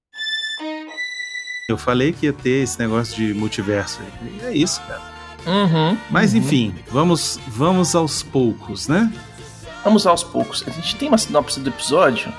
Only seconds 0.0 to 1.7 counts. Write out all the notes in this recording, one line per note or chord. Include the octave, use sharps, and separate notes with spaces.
A6
D#4
B6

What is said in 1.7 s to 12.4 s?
Eu falei que ia ter esse negócio de multiverso. E é isso, cara. Uhum, Mas uhum. enfim, vamos, vamos aos poucos, né? Vamos aos poucos. A gente tem uma sinopse do episódio.